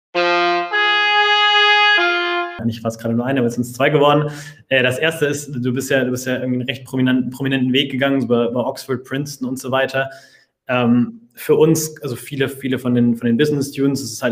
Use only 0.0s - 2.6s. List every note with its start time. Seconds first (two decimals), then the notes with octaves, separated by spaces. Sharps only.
0.15 F3
0.73 G#4
1.98 F4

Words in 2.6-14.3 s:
Eigentlich war es gerade nur eine, aber es sind zwei geworden. Äh, das erste ist, du bist ja, du bist ja irgendwie einen recht prominenten, prominenten Weg gegangen über, über Oxford, Princeton und so weiter. Ähm, für uns, also viele, viele von den, von den Business Students, ist es halt